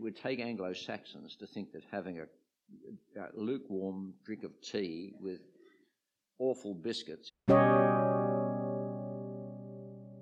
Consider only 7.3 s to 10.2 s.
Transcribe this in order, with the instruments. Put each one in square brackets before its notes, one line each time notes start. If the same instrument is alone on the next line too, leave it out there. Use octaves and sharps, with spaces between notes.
[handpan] B2 G3 C#4 G4 C#5 D#5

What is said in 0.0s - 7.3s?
would take Anglo Saxons to think that having a, a, lukewarm drink of tea with awful biscuits